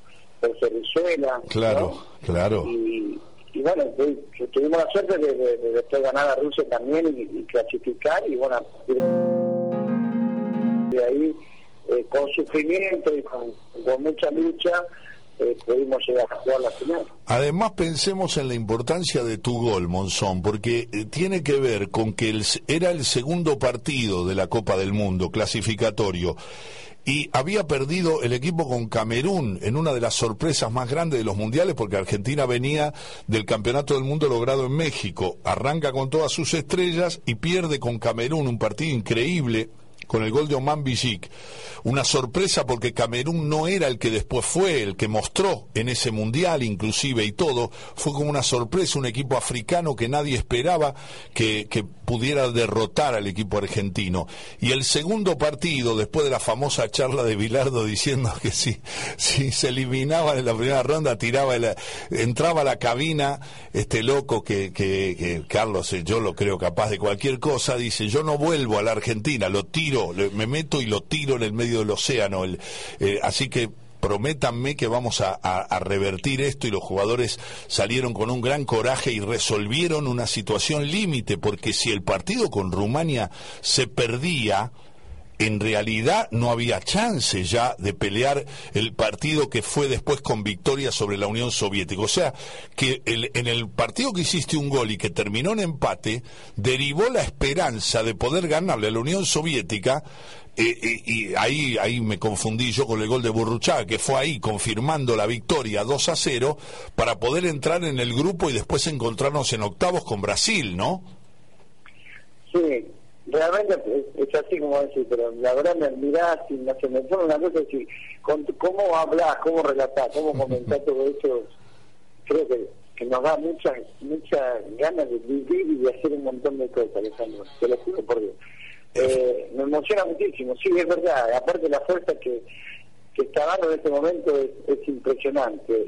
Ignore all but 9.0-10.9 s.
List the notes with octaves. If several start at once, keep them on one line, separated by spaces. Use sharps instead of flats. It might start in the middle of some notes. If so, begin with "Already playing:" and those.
Already playing: C3 F3 G#3 A#3
D#3 G#3
F3 A#3
G#3
A#3
G#3
A#3
G#3
A#3
D#3 G#3
A#3
D#3 G#3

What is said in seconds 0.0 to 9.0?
por Cerrizuela. Claro, claro. Y, bueno, tuvimos la suerte de, después ganar a Rusia también y, clasificar, y bueno, a partir